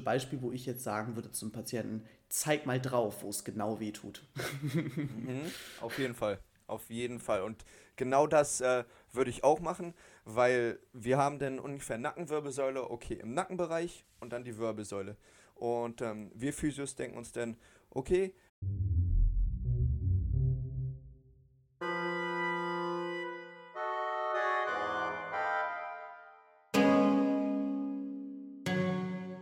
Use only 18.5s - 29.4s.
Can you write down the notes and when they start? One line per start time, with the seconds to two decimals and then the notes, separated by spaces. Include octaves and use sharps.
18.62 G2
18.76 E2
18.95 F2
19.08 D#1
19.34 F#1
19.46 B1
19.65 B2
19.78 D2
20.01 F#2
20.20 A#1
20.33 C3
21.81 F3 B4 B5
23.75 F#4 A4 D#5
24.34 F#4 G#4 D5 D#5 D#6
24.67 E2 G#2 E3 C6 D6 F#6
25.32 A4 D#5 F5 G5 B5
26.74 G#3 B3 C#4
28.66 F#3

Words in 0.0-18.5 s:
Beispiel, wo ich jetzt sagen würde zum Patienten, zeig mal drauf, wo es genau weh tut. Mhm, auf jeden Fall. Auf jeden Fall. Und genau das äh, würde ich auch machen, weil wir haben dann ungefähr Nackenwirbelsäule, okay, im Nackenbereich und dann die Wirbelsäule. Und ähm, wir Physios denken uns dann, okay,